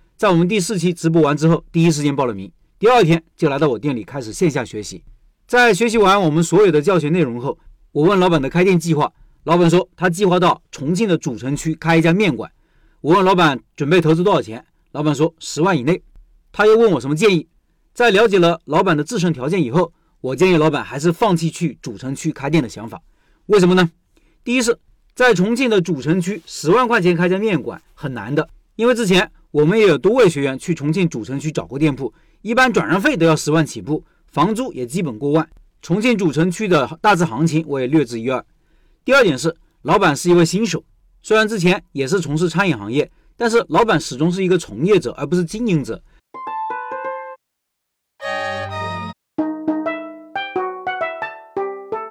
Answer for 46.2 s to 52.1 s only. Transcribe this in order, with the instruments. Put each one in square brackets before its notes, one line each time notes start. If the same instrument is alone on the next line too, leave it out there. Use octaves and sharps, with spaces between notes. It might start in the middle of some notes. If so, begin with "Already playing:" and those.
[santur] C6
A5
B4
C5
C5
[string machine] G2 G3 [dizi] C#5 [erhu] D#5 [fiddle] G5 G#5
[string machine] F3 A3 [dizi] D#5 [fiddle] A#5 [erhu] D#6
[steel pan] D#4
D#4
E5
G5
F#4
F#5
E5
A5
G4
A4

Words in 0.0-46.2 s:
在我们第四期直播完之后，第一时间报了名，第二天就来到我店里开始线下学习。在学习完我们所有的教学内容后，我问老板的开店计划，老板说他计划到重庆的主城区开一家面馆。我问老板准备投资多少钱，老板说十万以内。他又问我什么建议，在了解了老板的自身条件以后。我建议老板还是放弃去主城区开店的想法，为什么呢？第一是，在重庆的主城区，十万块钱开家面馆很难的，因为之前我们也有多位学员去重庆主城区找过店铺，一般转让费都要十万起步，房租也基本过万。重庆主城区的大致行情我也略知一二。第二点是，老板是一位新手，虽然之前也是从事餐饮行业，但是老板始终是一个从业者而不是经营者，